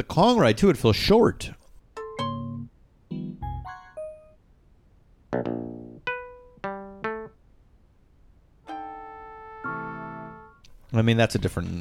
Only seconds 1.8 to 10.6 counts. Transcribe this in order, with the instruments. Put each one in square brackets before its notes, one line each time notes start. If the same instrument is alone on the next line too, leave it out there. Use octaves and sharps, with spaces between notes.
[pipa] A4 [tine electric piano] C6
[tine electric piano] G#2 C#3 A#3 [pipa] C#5 C6
[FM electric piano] D#3 F3 G3 B3
A1 E2 B2 G#5
F#5 A#5 C6 C#6 F#6 G#6
D#5
[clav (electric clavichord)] B1
A#1
B4
G3
A3
[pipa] D3 D#4 G5 [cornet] A4
[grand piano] C3 E3 A3 [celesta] C#6 F6